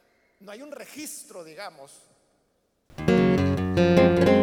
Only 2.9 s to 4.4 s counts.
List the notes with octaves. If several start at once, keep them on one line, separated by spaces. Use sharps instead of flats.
D#2
F#3 A#3
C#3
F#2
F#2
F3
F#2 G#3 C4
F#2 C#4
G#3 C4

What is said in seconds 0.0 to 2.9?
no hay un registro, digamos,